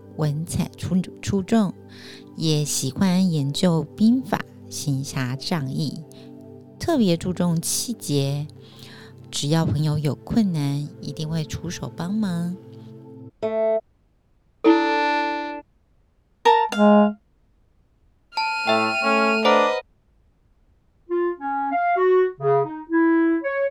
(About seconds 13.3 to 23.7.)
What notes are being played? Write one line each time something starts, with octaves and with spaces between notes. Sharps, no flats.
A3
D4 E4 A4
A#4 A5 A#5
G#3 F5
A5 F6 D#7
A2 A3 E5 G5
A3 C#4
D4 B4 C5 D#5 F#5 A#5
F4
C#4
F5
F#4
C#3
D#4
E4
C#5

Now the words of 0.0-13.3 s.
文采出出众，也喜欢研究兵法。行侠仗义，特别注重气节。只要朋友有困难，一定会出手帮忙。